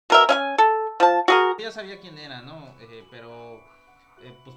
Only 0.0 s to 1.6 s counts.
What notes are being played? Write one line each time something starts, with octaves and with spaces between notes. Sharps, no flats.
B2 A#4 E5
C#4 E5 G#5
A4
F3 A5
F#4 G#4 A#4